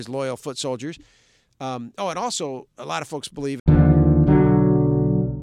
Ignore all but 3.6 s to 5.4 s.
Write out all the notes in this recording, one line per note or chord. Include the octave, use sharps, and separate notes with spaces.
D#2 D3 F3
B1 D3 F#3